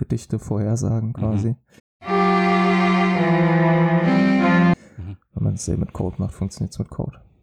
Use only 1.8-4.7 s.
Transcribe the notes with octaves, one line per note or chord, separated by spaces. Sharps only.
F#3 F4 G4
E3 F3
G3 C4
F3 F4